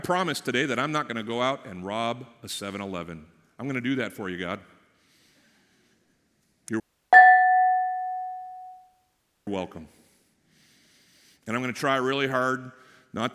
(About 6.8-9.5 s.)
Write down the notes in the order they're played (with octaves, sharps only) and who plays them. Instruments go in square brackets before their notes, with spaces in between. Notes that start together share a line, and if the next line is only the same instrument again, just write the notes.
[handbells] F#5 A6